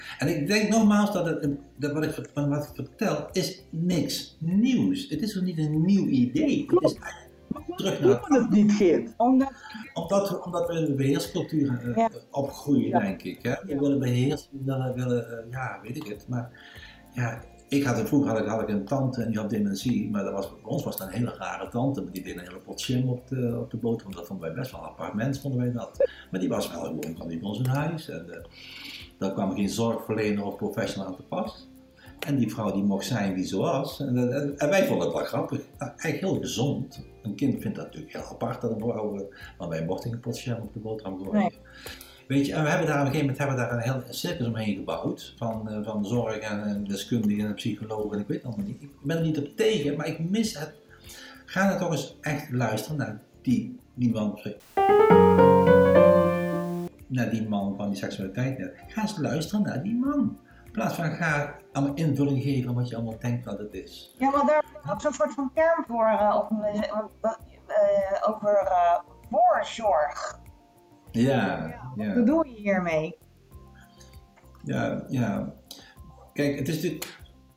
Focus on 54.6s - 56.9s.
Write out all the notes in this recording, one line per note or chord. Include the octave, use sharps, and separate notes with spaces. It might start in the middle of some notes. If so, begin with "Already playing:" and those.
G4
G#4
A4
F#2 G#4 A#4
C#3 A#4 C5
F#2 B4 C#5
C#5
F3 C5 D5
F3
F3